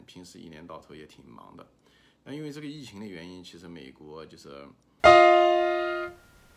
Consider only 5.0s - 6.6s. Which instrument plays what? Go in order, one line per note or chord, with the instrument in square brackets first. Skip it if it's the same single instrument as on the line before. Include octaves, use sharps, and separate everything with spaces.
[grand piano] F4 D#5 F5